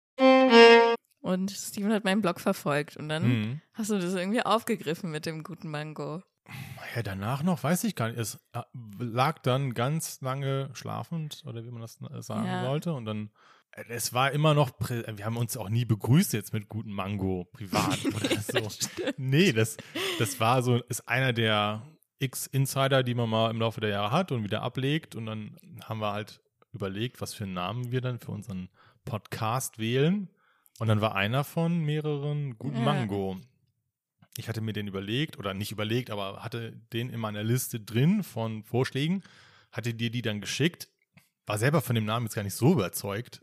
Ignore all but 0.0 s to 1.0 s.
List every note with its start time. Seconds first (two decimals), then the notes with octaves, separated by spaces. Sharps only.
0.19 C4
0.50 A#3